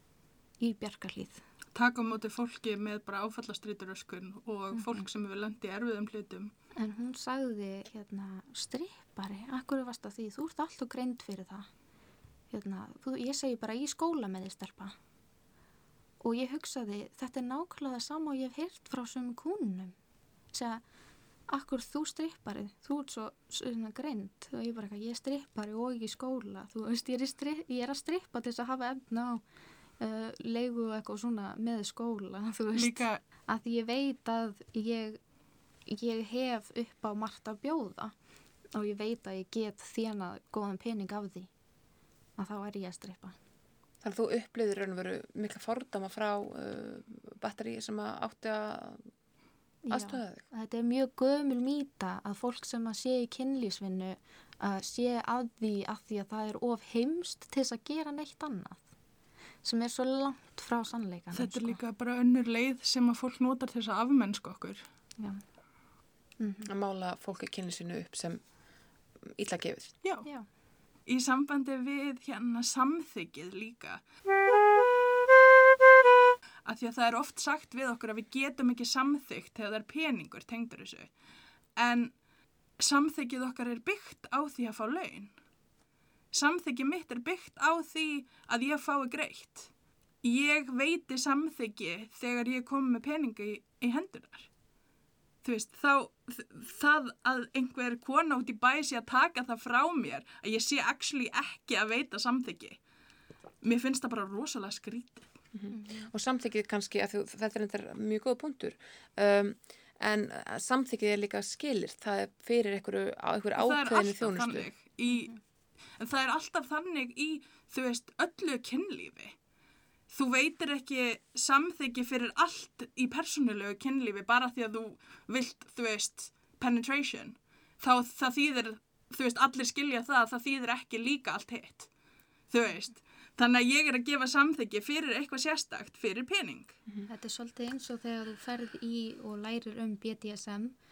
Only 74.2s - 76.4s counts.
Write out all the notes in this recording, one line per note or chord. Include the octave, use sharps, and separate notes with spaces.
G4
B4
G#4
B4
C5
C5
B4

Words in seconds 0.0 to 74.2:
í Bjarkarlíð. Taka á móti fólki með bara áfallastríturöskun og mm -hmm. fólk sem hefur landið erfiðum hlutum. En hún sagði, hérna, strippari, akkur varst að því, þú ert alltaf greind fyrir það. Hérna, þú, ég segi bara í skóla með því stelpa. Og ég hugsaði þetta er nákvæmlega það sama og ég hef heyrt frá svömmu kúnum segja, akkur þú stripparið þú ert svo svona greint og ég bara eitthvað, ég er strippari og ekki í skóla. Þú veist, ég er, ég er að strippa til þess að hafa efna á uh, leigu eitthvað svona með skóla Líka... að ég veit að ég, ég hef upp á margt að bjóða og ég veit að ég get þjana góðan pening af því að þá er ég að strippa. Þannig að þú upplýðir raun og veru mikla fordama frá uh, batteríi sem að átti að aðstöða þig. Þetta er mjög gömul mýta að fólk sem að sé í kynlífsvinnu að sé að því að því að það er of heimst til þess að gera neitt annað sem er svo langt frá sannleikan. Þetta er sko. líka bara önnur leið sem að fólk notar þess að afmennsku okkur. Já. Mm -hmm. Að mála fólk í kynlífsvinnu upp sem illa gefið. Já. Já í sambandi við hérna samþyggið líka